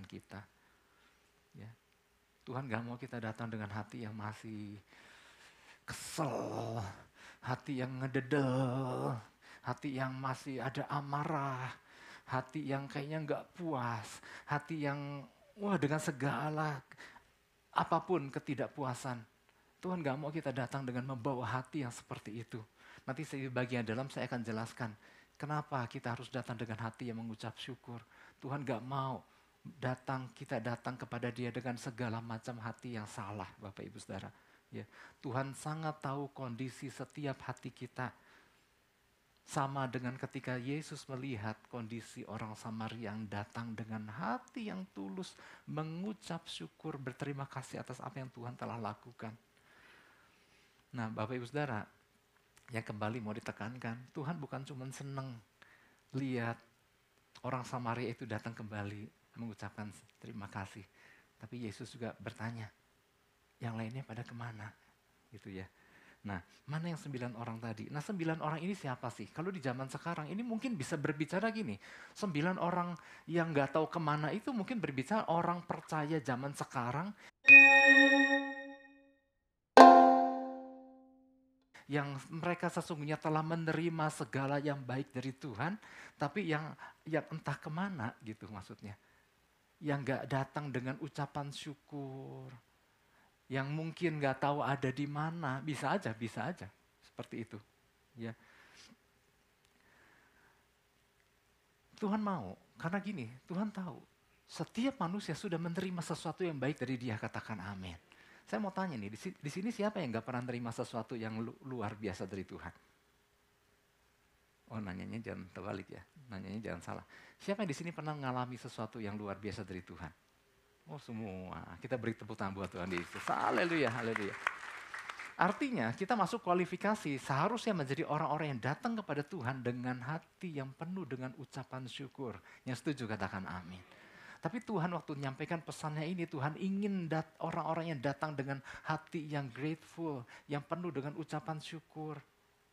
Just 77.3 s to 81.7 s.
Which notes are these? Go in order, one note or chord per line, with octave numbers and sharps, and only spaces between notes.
C#4 A#6 D#7
C4 F4